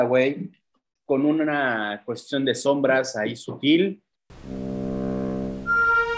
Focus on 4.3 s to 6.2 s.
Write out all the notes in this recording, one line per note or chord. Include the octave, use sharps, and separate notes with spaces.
C2
A#4 F6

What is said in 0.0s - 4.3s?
Away con una cuestión de sombras ahí sutil